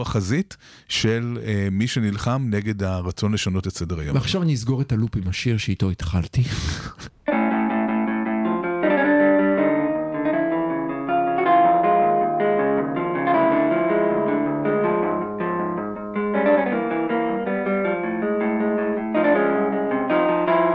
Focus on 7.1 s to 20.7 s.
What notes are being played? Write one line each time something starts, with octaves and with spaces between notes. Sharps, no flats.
D4
A2 C#4
A2
A2
A2
A2
A2
F3
F3
G3 D#4
D4
C#4
D3 D4
G3
G3
D3 D#4
D#2
D#2
D3
D#4
F2 E4
E3
C#3
C#3
F2 F4
C#3
F#4
E3 F4
F2
G#3 F4
D#2
D#2
G#3
C#3
D#2
F3
C#3
F4
D2 E4
D3
F3
G#3
D2
D3
D2
G#3
F3
G#2
G#2
F3
G#2
G#2
G#2
G#3
G3 C#4
D4
G2 C#4
B3
E3 A#3
E3
E3 A#3
G2
G3 B3
G3
F3
A2
G#3
A2
G#3
A2
A2
F3 D#4
D4
G#3 C#4
C2
G#3
C3
F3 D#4
F3
F3 E4